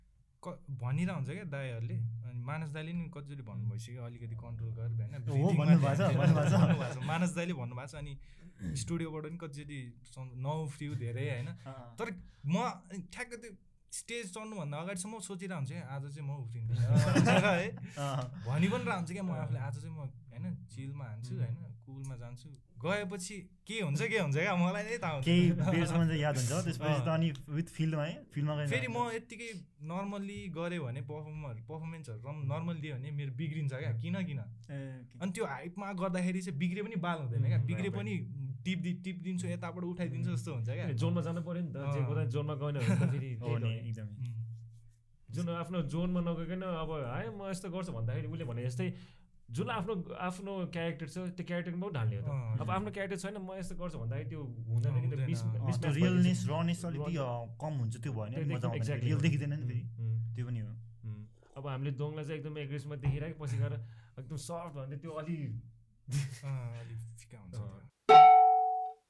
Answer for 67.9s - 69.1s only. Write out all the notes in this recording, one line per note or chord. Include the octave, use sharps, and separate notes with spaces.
A4 F#5 G5